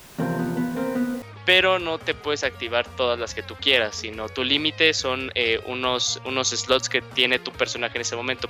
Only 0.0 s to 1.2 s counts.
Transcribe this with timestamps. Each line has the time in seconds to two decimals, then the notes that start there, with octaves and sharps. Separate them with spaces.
0.19 E2 C3 F3 A#3 C4
0.39 B3
0.57 B3
0.76 A#3 C4
0.95 B3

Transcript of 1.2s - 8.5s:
pero no te puedes activar todas las que tú quieras, sino tu límite son eh, unos, unos slots que tiene tu personaje en ese momento.